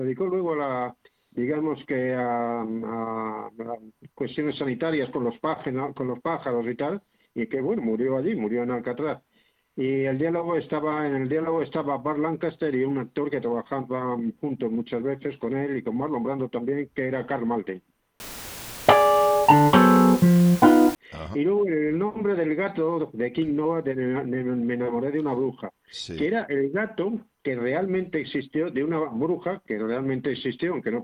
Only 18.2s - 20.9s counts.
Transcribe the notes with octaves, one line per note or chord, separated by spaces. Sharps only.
G#4 D5
D3 A5
F#3 B3 G#4 A4 C5 C#5
F3
B3 D#4 F4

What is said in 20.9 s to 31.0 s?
Y luego el nombre del gato de King Noah, de, me enamoré de una bruja, que era el gato que realmente existió, de una bruja que realmente existió, aunque no